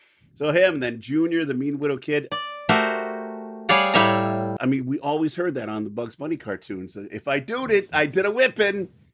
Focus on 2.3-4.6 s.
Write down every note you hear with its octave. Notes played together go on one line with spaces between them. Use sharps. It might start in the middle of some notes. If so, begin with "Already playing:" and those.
D5
A3 F#4 G4 A#4 C5
G3 G#4 C#5 D5 F5 F#5
A2 G3 C#5 E5 F5 A#5